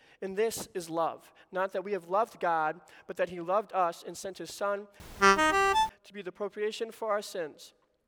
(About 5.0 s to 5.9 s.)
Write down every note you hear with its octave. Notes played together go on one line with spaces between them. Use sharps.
G3
D#4
G4
A5